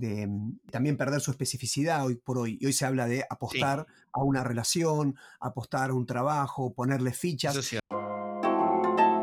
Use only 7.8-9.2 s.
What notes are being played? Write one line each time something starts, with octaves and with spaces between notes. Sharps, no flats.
G#2 F4 C5
C4 E4 F#4 A4 A5
A2 F3 F#3
F4
E4 D#5 E5 F#5 A5